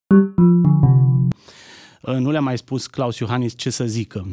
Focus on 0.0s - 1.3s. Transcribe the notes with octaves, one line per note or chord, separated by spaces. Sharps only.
G3
F3
D3
C3